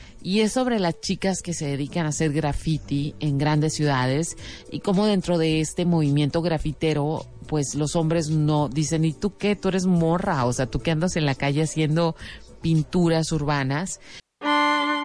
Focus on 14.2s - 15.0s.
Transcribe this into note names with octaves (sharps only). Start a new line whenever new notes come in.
D4 C6